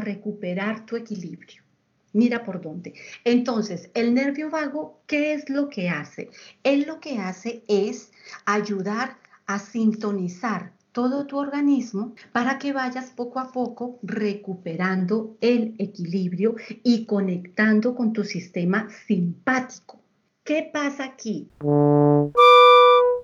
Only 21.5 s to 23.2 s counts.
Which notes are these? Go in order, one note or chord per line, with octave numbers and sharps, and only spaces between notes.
D3
B4 D6